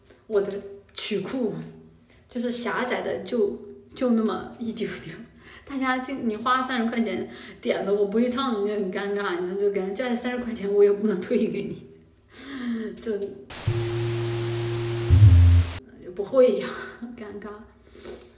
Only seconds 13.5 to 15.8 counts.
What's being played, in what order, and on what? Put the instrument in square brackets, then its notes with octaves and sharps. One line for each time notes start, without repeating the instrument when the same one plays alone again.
[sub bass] A#2
F2
G#2
F2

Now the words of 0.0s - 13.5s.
我的曲库就是狭窄的，就就那么一丢丢。大家就你花三十块钱点了，我不会唱，你就很尴尬，你就给人加三十块钱，我也不能退给你，就。